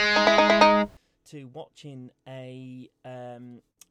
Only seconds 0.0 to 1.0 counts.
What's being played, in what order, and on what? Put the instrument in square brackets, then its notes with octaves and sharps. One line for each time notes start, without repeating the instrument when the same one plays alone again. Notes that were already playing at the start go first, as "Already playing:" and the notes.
Already playing: [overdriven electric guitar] G#3
[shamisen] D#4
E4
D#4
E4
D#4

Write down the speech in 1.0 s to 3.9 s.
to watching a um,